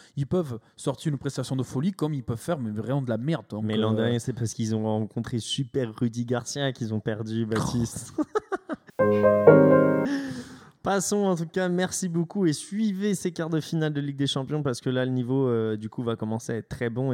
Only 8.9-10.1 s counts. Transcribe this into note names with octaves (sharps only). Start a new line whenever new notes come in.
G#2 C5
C5 D#5
D#3 G3 C4 A#4 C#5
C5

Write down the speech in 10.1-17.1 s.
Passons en tout cas, merci beaucoup et suivez ces quarts de finale de Ligue des Champions parce que là le niveau euh, du coup va commencer à être très bon